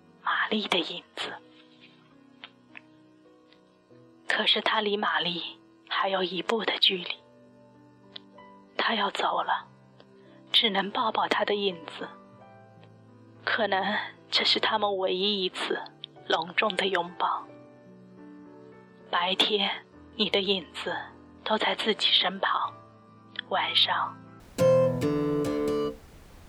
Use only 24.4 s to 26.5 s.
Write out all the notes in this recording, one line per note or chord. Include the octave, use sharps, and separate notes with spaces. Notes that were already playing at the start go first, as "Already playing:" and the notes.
E2 B2 C5
E2 D3
D2 D3 D5
D5